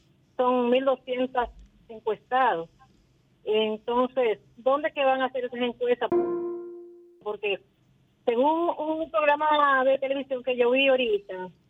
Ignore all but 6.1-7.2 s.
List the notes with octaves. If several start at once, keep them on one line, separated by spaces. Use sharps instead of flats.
F4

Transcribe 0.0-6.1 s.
son 1.200 encuestados. Entonces, ¿dónde que van a hacer esas encuestas?